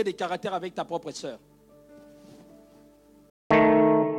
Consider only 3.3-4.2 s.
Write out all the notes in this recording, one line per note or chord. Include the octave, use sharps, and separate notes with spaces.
D#3 A3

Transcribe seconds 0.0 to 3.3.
des caractères avec ta propre sœur.